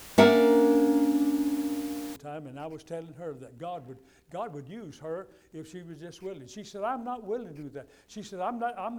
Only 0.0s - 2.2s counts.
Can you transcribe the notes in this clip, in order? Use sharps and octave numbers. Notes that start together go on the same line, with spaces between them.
A#3 C#4 D4 A#4 E5 F#5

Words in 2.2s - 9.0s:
time, and I was telling her that God would God would use her if she was just willing. She said, "I'm not willing to do that." She said, "I'm not I'm